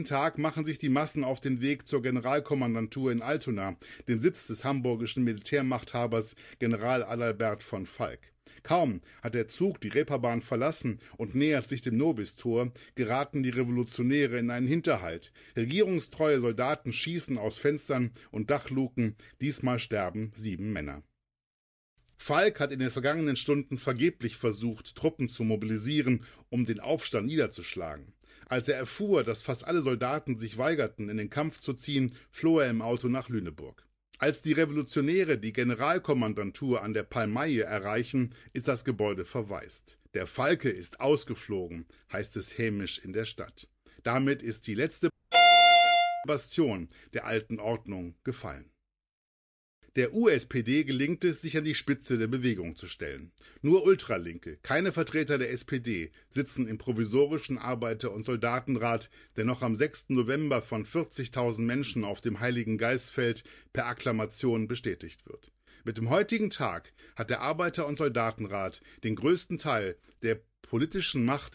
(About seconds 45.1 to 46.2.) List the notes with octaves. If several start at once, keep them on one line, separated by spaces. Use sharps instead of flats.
F5